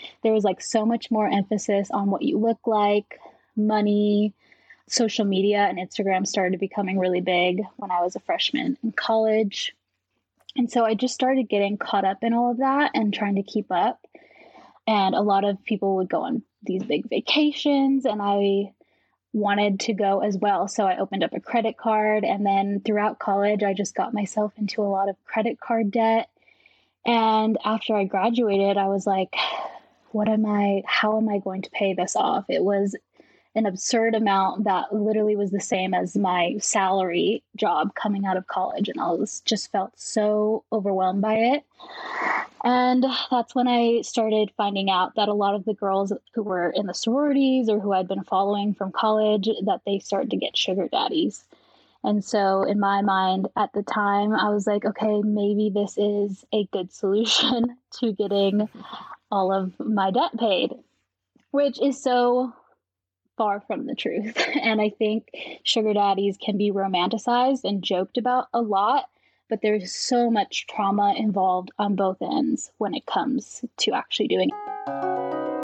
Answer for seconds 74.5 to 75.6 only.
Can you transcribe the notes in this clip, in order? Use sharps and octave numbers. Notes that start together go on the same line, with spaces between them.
G#4
G5
C#3
F#4
B4
D#4
C5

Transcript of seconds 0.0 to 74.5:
there was like so much more emphasis on what you look like, money, social media, and Instagram started becoming really big when I was a freshman in college. And so I just started getting caught up in all of that and trying to keep up. And a lot of people would go on these big vacations, and I wanted to go as well. So I opened up a credit card. And then throughout college, I just got myself into a lot of credit card debt. And after I graduated, I was like, what am I, how am I going to pay this off? It was an absurd amount that literally was the same as my salary job coming out of college. And I was just felt so overwhelmed by it. And that's when I started finding out that a lot of the girls who were in the sororities or who I'd been following from college that they started to get sugar daddies. And so in my mind at the time I was like, okay, maybe this is a good solution to getting all of my debt paid, which is so far from the truth. And I think sugar daddies can be romanticized and joked about a lot, but there's so much trauma involved on both ends when it comes to actually doing